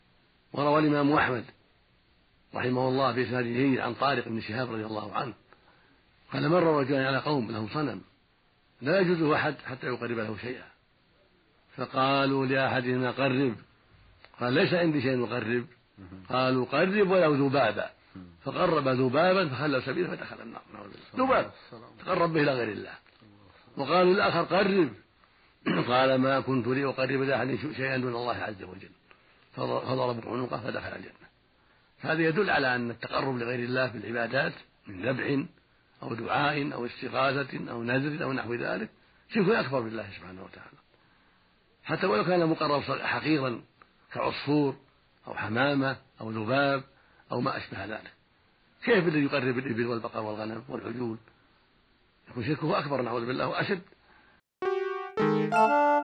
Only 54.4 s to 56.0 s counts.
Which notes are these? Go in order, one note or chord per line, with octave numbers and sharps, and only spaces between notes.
F#4 G4
D#3 G#3 A4
A3 A4 F5 F6 E7
D4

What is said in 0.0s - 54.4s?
وروى الإمام أحمد رحمه الله في إسناد جيد عن طارق بن شهاب رضي الله عنه. قال مر رجلان على قوم لهم صنم. لا يجوز أحد حتى يقرب له شيئا. فقالوا لأحدهما قرب. قال ليس عندي شيء أقرب قالوا قرب ولو ذبابا فقرب ذبابا فخلوا سبيله فدخل النار. ذباب تقرب به إلى غير الله. وقالوا الآخر قرب. قال ما كنت لي أقرب لأحد شيئا دون الله عز وجل. فضربوا عنقه فدخل الجنة. هذا يدل على أن التقرب لغير الله في العبادات من ذبح أو دعاء أو استغاثة أو نذر أو نحو ذلك شرك أكبر بالله سبحانه وتعالى. حتى ولو كان مقرب حقيرا كعصفور أو حمامة أو ذباب أو ما أشبه ذلك. كيف الذي يقرب الإبل والبقر والغنم والعجول؟ يكون شركه أكبر نعوذ بالله وأشد.